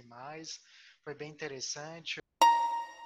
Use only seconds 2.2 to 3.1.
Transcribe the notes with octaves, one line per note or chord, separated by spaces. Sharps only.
A#5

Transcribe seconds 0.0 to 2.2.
mais. Foi bem interessante.